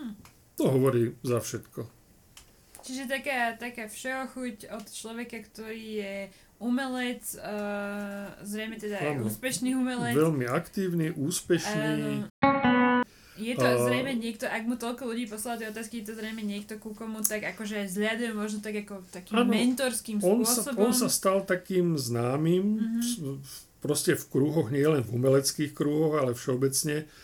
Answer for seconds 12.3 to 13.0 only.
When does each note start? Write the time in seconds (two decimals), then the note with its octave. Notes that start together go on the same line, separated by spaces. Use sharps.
12.43 C#4
12.64 B3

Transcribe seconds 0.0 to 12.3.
To hovorí za všetko. Čiže taká, taká všeochuť od človeka, ktorý je umelec, uh, zrejme teda aj úspešný umelec. Veľmi aktívny, úspešný.